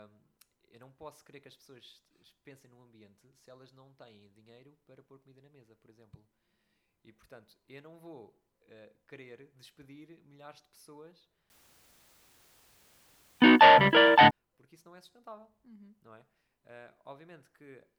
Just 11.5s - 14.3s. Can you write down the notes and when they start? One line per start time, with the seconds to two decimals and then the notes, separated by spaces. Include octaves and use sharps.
13.42 B3 D#4 F#4
13.61 A#4 C#5 D#5 A5
13.78 C#2 G3
13.93 E4 A#4 D5
14.18 A2 D3 D#5 F#5 A5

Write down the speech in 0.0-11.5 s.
eu não posso querer que as pessoas pensem no ambiente se elas não têm dinheiro para pôr comida na mesa, por exemplo. E portanto, eu não vou ah, querer despedir milhares de pessoas